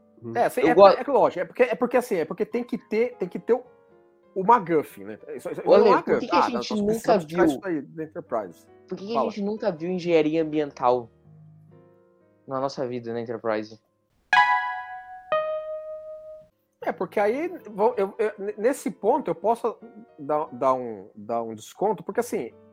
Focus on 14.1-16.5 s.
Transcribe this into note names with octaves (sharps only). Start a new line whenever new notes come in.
F#5 G#5 B5 G#6
D#5